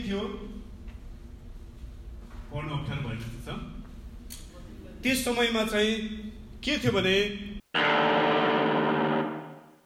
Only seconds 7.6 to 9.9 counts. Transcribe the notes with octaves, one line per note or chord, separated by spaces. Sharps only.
D#2 D3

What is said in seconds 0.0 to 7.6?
थियो? पढ्नु अप्ठ्यारो भएको छ त्यस समयमा चाहिँ के थियो भने